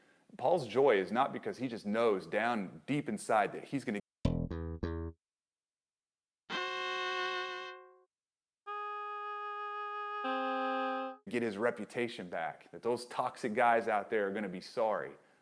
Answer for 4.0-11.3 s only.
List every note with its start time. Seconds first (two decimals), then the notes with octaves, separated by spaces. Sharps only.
4.25 E1
4.51 E2
4.83 E2
6.50 F#4 C5
8.68 G#4
10.25 C4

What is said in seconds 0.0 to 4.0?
Paul's joy is not because he just knows down deep inside that he's going to